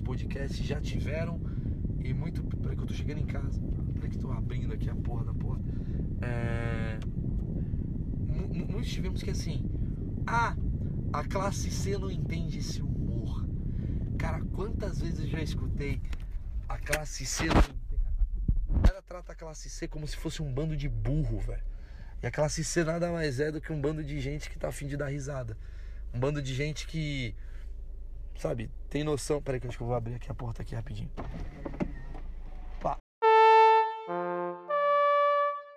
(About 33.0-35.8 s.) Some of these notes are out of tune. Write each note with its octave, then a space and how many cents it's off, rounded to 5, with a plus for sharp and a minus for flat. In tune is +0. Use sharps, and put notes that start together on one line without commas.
A4 +15
F3 +10
D5 -30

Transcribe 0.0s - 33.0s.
podcast já tiveram. E muito. Peraí que eu tô chegando em casa. Peraí que tô abrindo aqui a porra da porta. É, muitos tivemos que assim. Ah, a classe C não entende esse humor. Cara, quantas vezes eu já escutei a classe C não trata a classe C como se fosse um bando de burro, velho. E a classe C nada mais é do que um bando de gente que tá afim de dar risada. Um bando de gente que, sabe, tem noção. Peraí que eu acho que eu vou abrir aqui a porta aqui rapidinho. Pá,